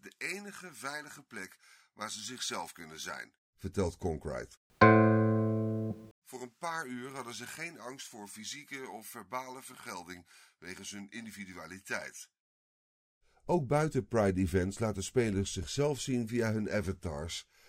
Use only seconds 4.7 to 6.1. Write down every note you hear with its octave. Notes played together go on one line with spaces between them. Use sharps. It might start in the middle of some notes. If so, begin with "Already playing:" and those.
A2 C5 F#5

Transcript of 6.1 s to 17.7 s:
Voor een paar uur hadden ze geen angst voor fysieke of verbale vergelding wegens hun individualiteit. Ook buiten Pride events laten spelers zichzelf zien via hun avatars